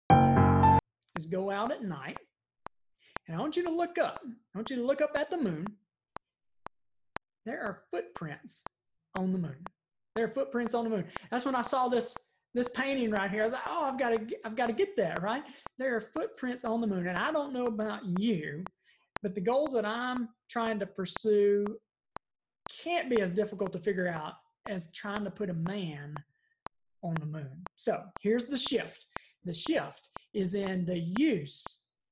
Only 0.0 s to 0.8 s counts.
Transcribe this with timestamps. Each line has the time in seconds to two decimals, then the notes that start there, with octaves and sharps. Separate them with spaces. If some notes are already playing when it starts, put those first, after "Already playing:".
0.10 F#1 G5
0.36 F#2
0.63 A5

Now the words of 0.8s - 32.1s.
is go out at night and I want you to look up. I want you to look up at the moon. There are footprints on the moon. There are footprints on the moon. That's when I saw this this painting right here. I was like, oh, I've got to I've got to get that right. There are footprints on the moon, and I don't know about you, but the goals that I'm trying to pursue can't be as difficult to figure out as trying to put a man on the moon. So here's the shift. The shift is in the use